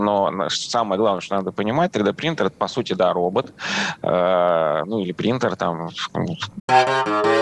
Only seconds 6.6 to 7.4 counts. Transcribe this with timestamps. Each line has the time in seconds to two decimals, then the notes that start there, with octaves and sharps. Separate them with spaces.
6.69 B2
6.87 C3
7.06 G#2
7.24 A2